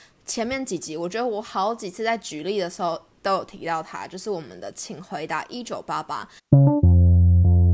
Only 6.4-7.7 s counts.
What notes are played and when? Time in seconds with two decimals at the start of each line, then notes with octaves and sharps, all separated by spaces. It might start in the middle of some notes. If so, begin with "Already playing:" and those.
6.52 C#3
6.67 D4
6.83 F2
7.44 F2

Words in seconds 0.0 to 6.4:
前面几集，我觉得我好几次在举例的时候都有提到它，就是我们的《请回答一九八八》。